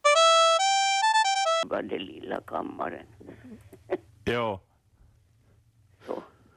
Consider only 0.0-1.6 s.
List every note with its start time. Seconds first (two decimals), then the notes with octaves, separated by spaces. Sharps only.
0.05 D5
0.15 E5
0.59 G5
1.02 A5
1.14 A5
1.24 G5
1.35 G5
1.46 E5